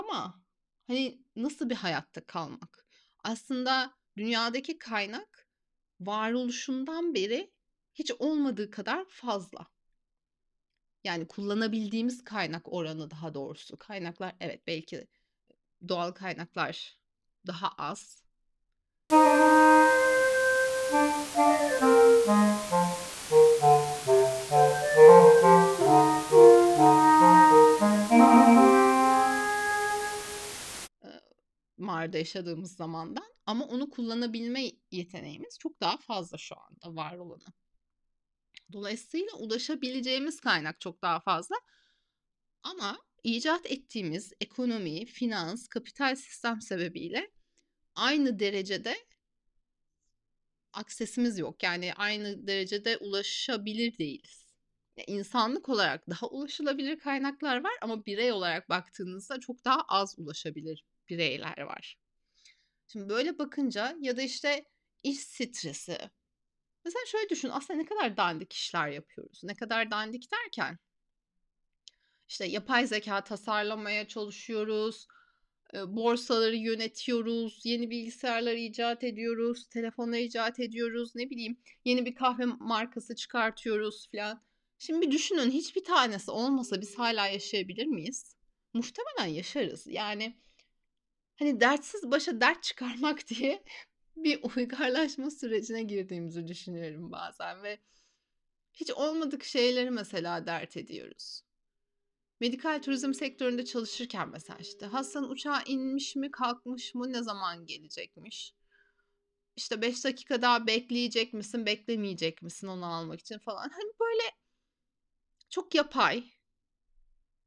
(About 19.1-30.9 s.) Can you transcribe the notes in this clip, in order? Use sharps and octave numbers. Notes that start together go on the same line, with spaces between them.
D#4 C5
D4
D#4
D4
D4 F5
D#5
D5
C5
C4 A#4
G#3
F3
D#3
D3
C3
D3 C5 D5
D5
D#3
F3 C5
D#3
F3 G4
C3 F4
D3 D#4
D#3 G4
F4
D3 D#4
F3
D#3
G#3
A#3 D#4
C4
A#3
C4
A#3
C4 G4
G#4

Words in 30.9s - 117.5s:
mağarada yaşadığımız zamandan ama onu kullanabilme yeteneğimiz çok daha fazla şu anda var olanı. Dolayısıyla ulaşabileceğimiz kaynak çok daha fazla. Ama icat ettiğimiz ekonomi, finans, kapital sistem sebebiyle aynı derecede aksesimiz yok. Yani aynı derecede ulaşabilir değiliz. İnsanlık olarak daha ulaşılabilir kaynaklar var ama birey olarak baktığınızda çok daha az ulaşabilir bireyler var. Şimdi böyle bakınca ya da işte iş stresi. Mesela şöyle düşün aslında ne kadar dandik işler yapıyoruz. Ne kadar dandik derken işte yapay zeka tasarlamaya çalışıyoruz borsaları yönetiyoruz, yeni bilgisayarlar icat ediyoruz, telefonları icat ediyoruz, ne bileyim yeni bir kahve markası çıkartıyoruz falan. Şimdi bir düşünün hiçbir tanesi olmasa biz hala yaşayabilir miyiz? Muhtemelen yaşarız. Yani hani dertsiz başa dert çıkarmak diye bir uygarlaşma sürecine girdiğimizi düşünüyorum bazen ve hiç olmadık şeyleri mesela dert ediyoruz medikal turizm sektöründe çalışırken mesela işte hastanın uçağa inmiş mi kalkmış mı ne zaman gelecekmiş. İşte 5 dakika daha bekleyecek misin beklemeyecek misin onu almak için falan. Hani böyle çok yapay